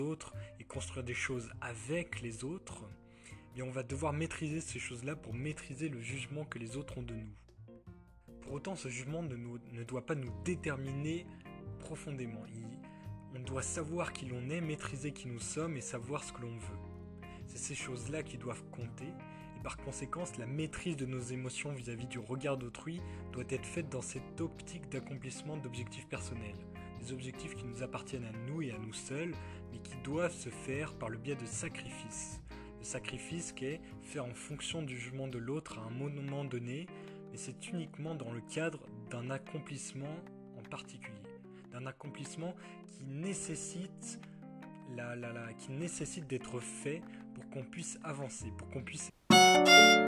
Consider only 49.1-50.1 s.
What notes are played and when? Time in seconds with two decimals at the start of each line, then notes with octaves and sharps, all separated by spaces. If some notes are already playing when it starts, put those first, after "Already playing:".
49.30 F#3 F#5
49.54 D4
49.66 F5
49.78 A3